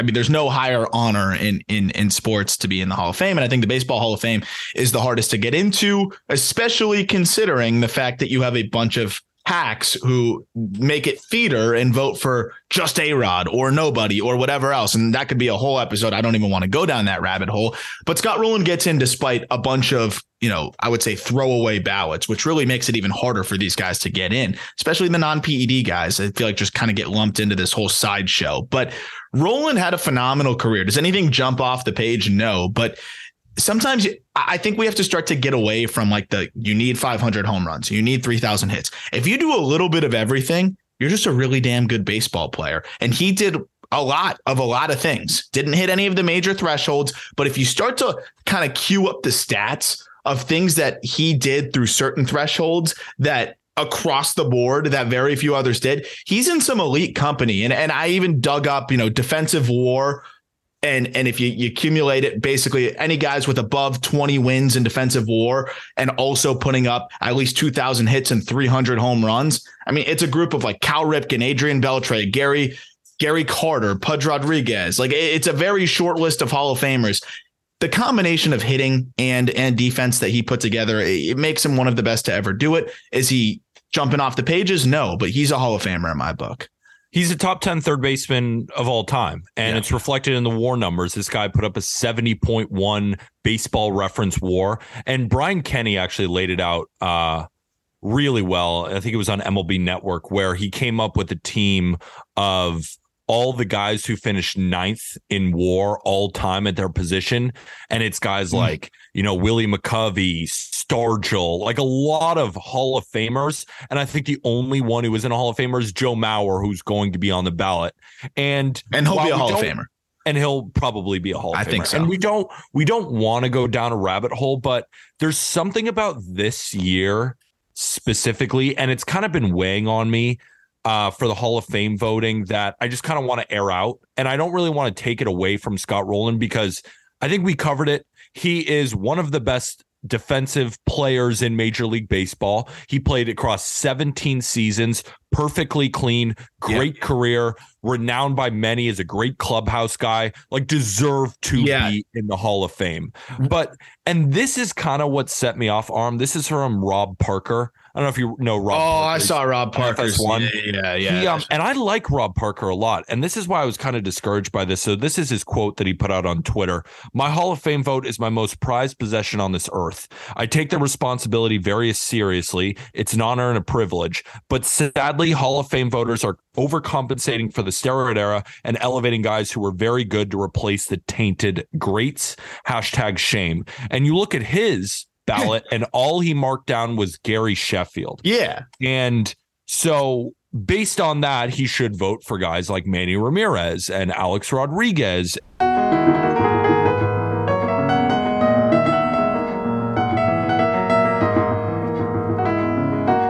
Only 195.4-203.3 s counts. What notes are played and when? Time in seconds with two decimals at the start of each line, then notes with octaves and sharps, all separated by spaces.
195.60 E2 F#4
195.77 G#3
195.92 D#3 E4
196.07 D#3
196.15 E4
196.23 A#3 F#4
196.36 A#4
196.39 G#2 G#4
196.54 G#2
196.64 D#3 G#4
196.85 G#2 B4
197.01 G#2
197.17 E3
197.31 A#3
197.48 F#3 C#5
197.62 A#3
197.68 E5
197.78 C#3
197.89 F#5
197.94 E2
198.10 G#3 F#5
198.26 G#3
198.41 A#2 D#5
198.57 A#2
198.72 D#3 E5
198.86 D#3 E5
198.92 F#5
199.03 E2
199.13 E5
199.19 G#3
199.34 A#3
199.50 F#3
199.65 A#2
199.80 A#2
199.96 G#2 F#5
200.12 G#2 E5
200.28 E3
200.43 E3
200.49 F#5
200.58 A#3 E5
200.74 F#3
200.89 A#2 E5
201.05 A#3
201.21 G#2 D#5
201.36 G#2
201.51 G#2
201.68 E3
201.82 A#3
201.99 G#2
202.14 G#2
202.29 G#2
202.38 F#4
202.45 G#3 E4
202.61 E2
202.77 C#3
202.92 G#3
203.07 A#3 F#4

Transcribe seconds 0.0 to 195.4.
I mean, there's no higher honor in in in sports to be in the Hall of Fame, and I think the Baseball Hall of Fame is the hardest to get into, especially considering the fact that you have a bunch of hacks who make it theater and vote for just A-Rod or nobody or whatever else. And that could be a whole episode. I don't even want to go down that rabbit hole. But scott rolen gets in despite a bunch of you know i would say throwaway ballots which really makes it even harder for these guys to get in especially the non-ped guys. I feel like just kind of get lumped into this whole sideshow. But rolen had a phenomenal career. Does anything jump off the page? No. But sometimes I think we have to start to get away from like the you need 500 home runs, you need 3,000 hits. If you do a little bit of everything, you're just a really damn good baseball player. And he did a lot of a lot of things. Didn't hit any of the major thresholds, but if you start to kind of queue up the stats of things that he did through certain thresholds that across the board that very few others did, he's in some elite company. And and I even dug up, you know, defensive war and and if you, you accumulate it, basically any guys with above 20 wins in defensive war and also putting up at least 2,000 hits and 300 home runs. I mean, it's a group of like Cal Ripken, Adrian Beltre, Gary Gary Carter, Pudge Rodriguez. Like it's a very short list of Hall of Famers. The combination of hitting and and defense that he put together, it makes him one of the best to ever do it. Is he jumping off the pages? No, but he's a Hall of Famer in my book. He's a top 10 third baseman of all time. And Yeah. it's reflected in the war numbers. This guy put up a 70.1 baseball reference war. And Brian Kenny actually laid it out uh, really well. I think it was on MLB Network, where he came up with a team of all the guys who finished ninth in war all time at their position. And it's guys Hmm. like, you know, Willie McCovey, Stargell, like a lot of Hall of Famers. And I think the only one who was in a Hall of Famer is Joe Mauer, who's going to be on the ballot. And And he'll be a Hall of Famer. and he'll probably be a Hall of Famer. I Famer. think so. And we don't we don't want to go down a rabbit hole, but there's something about this year specifically, and it's kind of been weighing on me uh, for the Hall of Fame voting that I just kind of want to air out, and I don't really want to take it away from Scott Rolen because I think we covered it. He is one of the best defensive players in Major League Baseball. He played across 17 seasons, perfectly clean, great yeah. career, renowned by many as a great clubhouse guy, like deserved to yeah. be in the Hall of Fame. Mm. But and this is kind of what set me off Aram. This is from Rob Parker. I don't know if you know Rob. Oh, Parker. I saw Rob Parker's one. Yeah, yeah, yeah. He, um, and I like Rob Parker a lot. And this is why I was kind of discouraged by this. So this is his quote that he put out on Twitter. My Hall of Fame vote is my most prized possession on this earth. I take the responsibility very seriously. It's an honor and a privilege. But sadly, Hall of Fame voters are overcompensating for the steroid era and elevating guys who were very good to replace the tainted greats. Hashtag shame. And you look at his ballot, and all he marked down was Gary Sheffield. Yeah. And so based on that, he should vote for guys like Manny Ramirez and Alex Rodriguez.